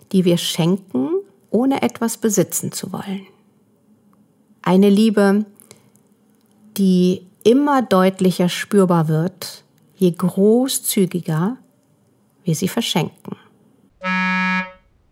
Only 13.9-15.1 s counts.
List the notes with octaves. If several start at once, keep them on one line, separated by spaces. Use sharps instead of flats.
F#3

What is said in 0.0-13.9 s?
die wir schenken, ohne etwas besitzen zu wollen. Eine Liebe, die immer deutlicher spürbar wird, je großzügiger wir sie verschenken.